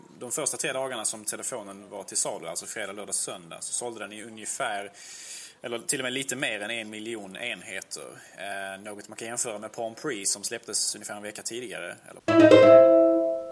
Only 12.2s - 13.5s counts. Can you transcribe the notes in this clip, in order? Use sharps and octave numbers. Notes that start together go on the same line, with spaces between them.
E4
D#4
C5
E4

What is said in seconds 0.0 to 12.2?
de första tre dagarna som telefonen var till salu, alltså fredag, lördag, söndag, så sålde den i ungefär eller till och med lite mer än en miljon enheter. Eh, något man kan jämföra med Palm Pre som släpptes ungefär en vecka tidigare, eller